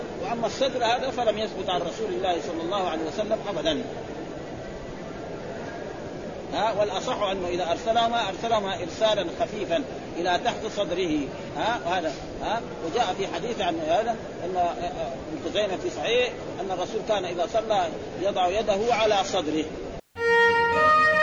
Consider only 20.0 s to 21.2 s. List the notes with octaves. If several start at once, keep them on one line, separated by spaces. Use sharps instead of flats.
A#4
D#5